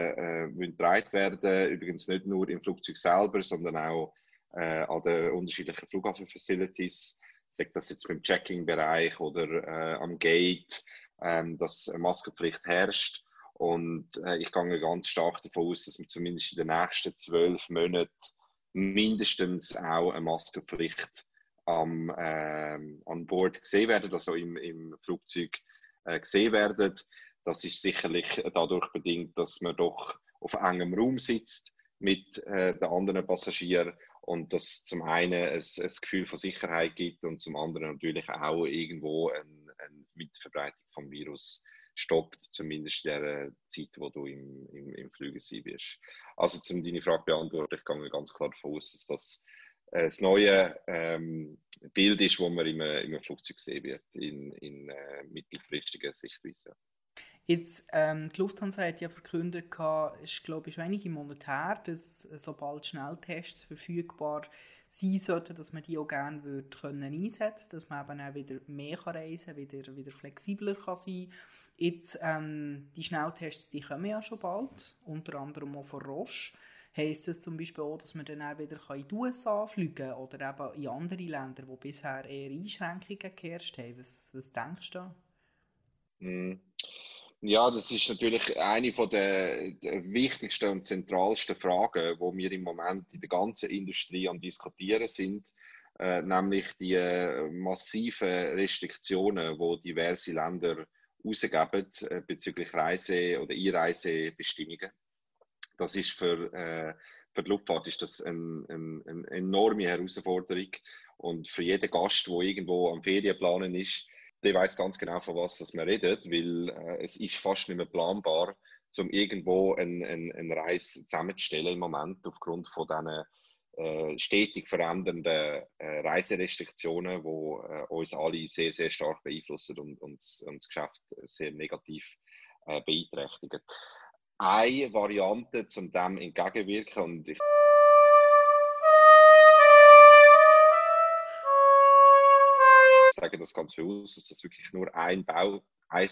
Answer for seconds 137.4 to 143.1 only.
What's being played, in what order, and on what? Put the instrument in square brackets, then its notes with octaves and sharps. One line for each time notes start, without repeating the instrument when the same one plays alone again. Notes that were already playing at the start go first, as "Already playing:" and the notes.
Already playing: [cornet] D5
D#5
D5
D#5
E5
C#5
C5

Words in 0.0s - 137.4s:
äh, getragen werden. Übrigens nicht nur im Flugzeug selber, sondern auch äh, an den unterschiedlichen Flughafenfacilities. Sagt das jetzt beim Checking-Bereich oder äh, am Gate, ähm, dass eine Maskenpflicht herrscht. Und äh, ich gehe ganz stark davon aus, dass wir zumindest in den nächsten zwölf Monaten mindestens auch eine Maskenpflicht am, äh, an Bord gesehen werden, also im, im Flugzeug äh, gesehen werden. Das ist sicherlich dadurch bedingt, dass man doch auf engem Raum sitzt mit äh, den anderen Passagieren und dass zum einen ein, ein Gefühl von Sicherheit gibt und zum anderen natürlich auch irgendwo eine, eine Mitverbreitung vom Virus stoppt, zumindest in der Zeit, wo du im, im, im Flügen sein wirst. Also, um deine Frage beantworten, ich gehe ganz klar davon aus, dass das das neue ähm, Bild ist, das man im, im Flugzeug sehen wird, in, in äh, mittelfristiger Sichtweise. Jetzt, ähm, die Lufthansa hat ja verkündet, ist glaube ich schon einige Monate her, dass äh, sobald Schnelltests verfügbar sein sollten, dass man die auch gerne würde können einsetzen dass man eben auch wieder mehr kann reisen kann, wieder, wieder flexibler kann sein Jetzt, ähm, die Schnelltests, die kommen ja schon bald, unter anderem auch von Roche. Heisst das zum Beispiel auch, dass man dann auch wieder in die USA fliegen kann oder eben in andere Länder, wo bisher eher Einschränkungen geherrscht haben? Was, was denkst du? Mm. Ja, das ist natürlich eine von der, der, wichtigsten und zentralsten Fragen, wo wir im Moment in der ganzen Industrie am diskutieren sind, äh, nämlich die äh, massiven Restriktionen, wo diverse Länder ausgeben äh, bezüglich Reise- oder Einreisebestimmungen das ist für, äh, für die Luftfahrt ist das ein, ein, eine enorme Herausforderung. Und für jeden Gast, der irgendwo am Ferienplanen ist, der weiß ganz genau, von was das man redet, weil äh, es ist fast nicht mehr planbar, um irgendwo eine ein, ein Reise zusammenzustellen im Moment aufgrund von diesen äh, stetig verändernden äh, Reiserestriktionen, die äh, uns alle sehr, sehr stark beeinflussen und, und, und das Geschäft sehr negativ äh, beeinträchtigen eine Variante, um dem entgegenwirken, und ich